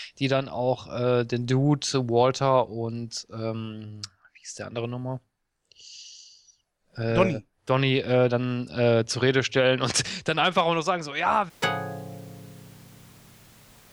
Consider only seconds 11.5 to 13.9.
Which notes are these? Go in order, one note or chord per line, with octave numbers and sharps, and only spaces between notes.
A2 C#3 F3 G#4 C#5 F#5